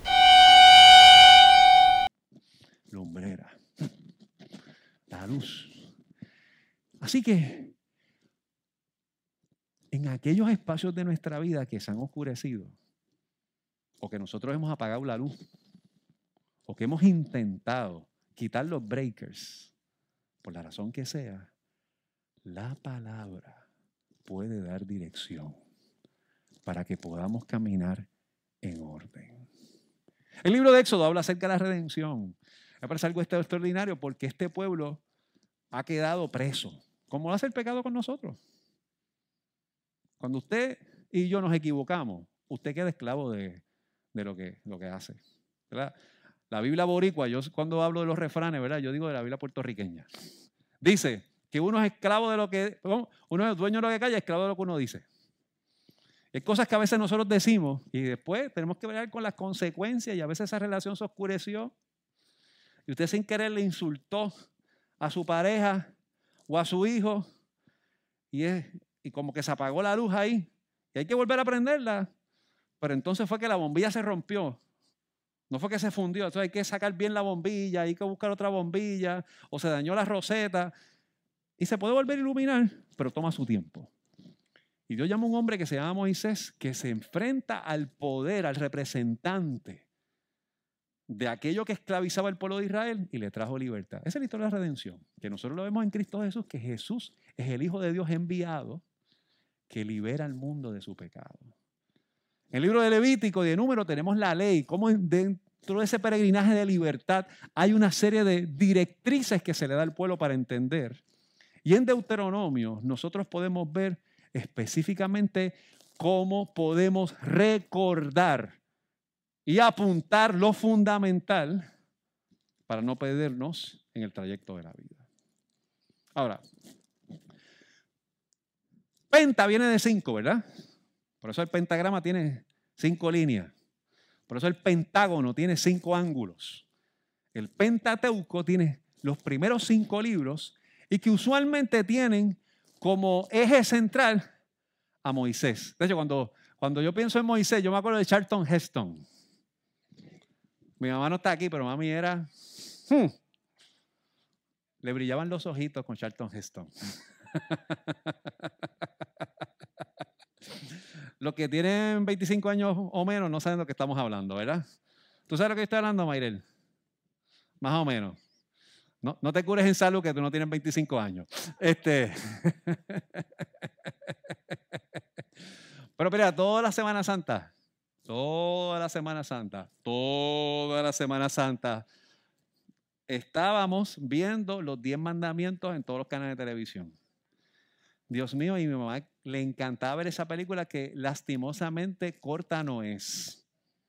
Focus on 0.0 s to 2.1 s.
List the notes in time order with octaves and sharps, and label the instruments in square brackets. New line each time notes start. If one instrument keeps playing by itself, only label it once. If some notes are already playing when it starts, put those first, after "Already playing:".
[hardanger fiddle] F#5 G5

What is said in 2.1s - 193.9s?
Lumbrera. La luz. Así que en aquellos espacios de nuestra vida que se han oscurecido, o que nosotros hemos apagado la luz, o que hemos intentado quitar los breakers, por la razón que sea, la palabra puede dar dirección para que podamos caminar en orden. El libro de Éxodo habla acerca de la redención. Me parece algo extraordinario porque este pueblo ha quedado preso. ¿Cómo lo hace el pecado con nosotros? Cuando usted y yo nos equivocamos, usted queda esclavo de, lo, que, lo que hace. ¿verdad? La Biblia boricua, yo cuando hablo de los refranes, ¿verdad? Yo digo de la Biblia puertorriqueña. Dice que uno es esclavo de lo que, uno es dueño de lo que calla, esclavo de lo que uno dice. Hay cosas que a veces nosotros decimos y después tenemos que ver con las consecuencias y a veces esa relación se oscureció y usted sin querer le insultó a su pareja o a su hijo y, es, y como que se apagó la luz ahí y hay que volver a prenderla. Pero entonces fue que la bombilla se rompió no fue que se fundió, entonces hay que sacar bien la bombilla, hay que buscar otra bombilla, o se dañó la roseta, y se puede volver a iluminar, pero toma su tiempo. Y Dios llama a un hombre que se llama Moisés, que se enfrenta al poder, al representante de aquello que esclavizaba el pueblo de Israel y le trajo libertad. Esa es la historia de la redención, que nosotros lo vemos en Cristo Jesús, que Jesús es el Hijo de Dios enviado que libera al mundo de su pecado. En el libro de Levítico y de Número tenemos la ley, cómo dentro de ese peregrinaje de libertad hay una serie de directrices que se le da al pueblo para entender. Y en Deuteronomio nosotros podemos ver específicamente cómo podemos recordar y apuntar lo fundamental para no perdernos en el trayecto de la vida. Ahora, penta viene de cinco, ¿verdad? Por eso el pentagrama tiene cinco líneas. Por eso el Pentágono tiene cinco ángulos. El Pentateuco tiene los primeros cinco libros y que usualmente tienen como eje central a Moisés. De hecho, cuando, cuando yo pienso en Moisés, yo me acuerdo de Charlton Heston. Mi mamá no está aquí, pero mami era... Hmm, le brillaban los ojitos con Charlton Heston. Los que tienen 25 años o menos no saben de lo que estamos hablando, ¿verdad? ¿Tú sabes lo que estoy hablando, Mayrel? Más o menos. No, no te cures en salud que tú no tienes 25 años. Este. Pero mira, toda la Semana Santa, toda la Semana Santa, toda la Semana Santa, estábamos viendo los 10 mandamientos en todos los canales de televisión. Dios mío, y mi mamá le encantaba ver esa película que lastimosamente corta no es.